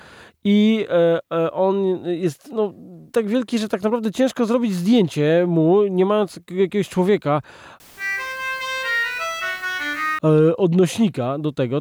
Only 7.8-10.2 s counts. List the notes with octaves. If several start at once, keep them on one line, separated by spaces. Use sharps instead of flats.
G4
C5
C5
C5
A#4
B4
E5
F#4
F#4
D4
D#4